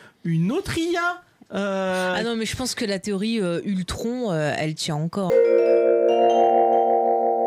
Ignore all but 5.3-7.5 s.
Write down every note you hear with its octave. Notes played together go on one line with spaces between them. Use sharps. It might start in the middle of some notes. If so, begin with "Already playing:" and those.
Already playing: A#3 F4 A#4 C5
F4 D5
E5
D5
F4
A#3 F5
G5
A#3
F4 G5
A#3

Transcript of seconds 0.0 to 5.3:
une autre IA. euh, Ah non, mais je pense que la théorie euh, Ultron, euh, elle tient encore.